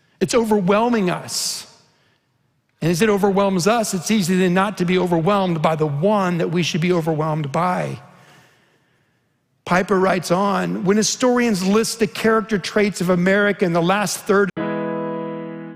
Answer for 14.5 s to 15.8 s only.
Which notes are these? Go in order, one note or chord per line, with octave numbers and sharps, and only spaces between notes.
E3 G#3 B3 E4